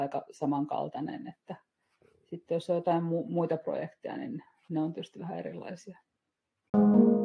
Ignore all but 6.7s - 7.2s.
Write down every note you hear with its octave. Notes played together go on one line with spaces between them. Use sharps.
G#3
A#3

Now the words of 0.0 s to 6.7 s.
aika samankaltainen, että sitten jos on jotain mu- muita projekteja, niin ne on tietysti vähän erilaisia.